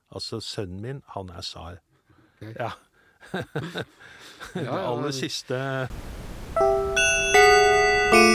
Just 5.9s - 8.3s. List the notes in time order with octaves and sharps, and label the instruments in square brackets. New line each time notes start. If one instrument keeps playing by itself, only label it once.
[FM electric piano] G4 E5
[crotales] F#6 E7 F7
[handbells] G#4 F#5 [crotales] B6
[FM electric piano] A3 F4 [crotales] D6 C#7 D#7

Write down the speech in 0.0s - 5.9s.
Altså 'sønnen min, han er tsar'. Okay. Ja. det aller siste